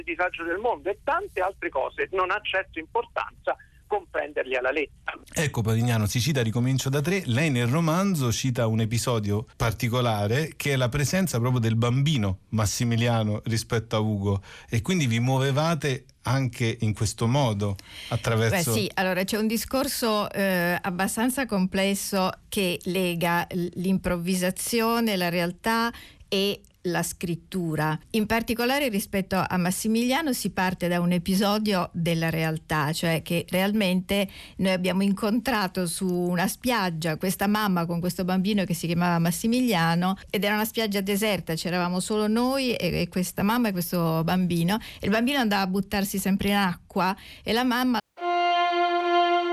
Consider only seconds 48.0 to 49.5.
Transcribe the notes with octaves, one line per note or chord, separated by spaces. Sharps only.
F4
F4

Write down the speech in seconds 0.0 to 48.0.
il disagio del mondo e tante altre cose. Non ha certo importanza comprenderli alla lettera. Ecco Padignano, si cita Ricomincio da tre, lei nel romanzo cita un episodio particolare che è la presenza proprio del bambino Massimiliano rispetto a Ugo e quindi vi muovevate anche in questo modo attraverso... Beh sì, allora c'è un discorso eh, abbastanza complesso che lega l'improvvisazione, la realtà e la scrittura. In particolare rispetto a Massimiliano si parte da un episodio della realtà, cioè che realmente noi abbiamo incontrato su una spiaggia questa mamma con questo bambino che si chiamava Massimiliano ed era una spiaggia deserta, c'eravamo solo noi e, questa mamma e questo bambino e il bambino andava a buttarsi sempre in acqua e la mamma